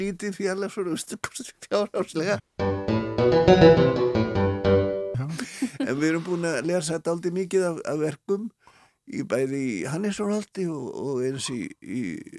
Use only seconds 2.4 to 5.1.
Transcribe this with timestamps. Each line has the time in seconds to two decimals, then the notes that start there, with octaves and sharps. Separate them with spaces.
2.59 G2
2.88 A2
3.18 B2
3.32 E3
3.48 F#3
3.61 E3
3.77 C3
3.96 B2
4.15 A2
4.35 G2
4.65 G2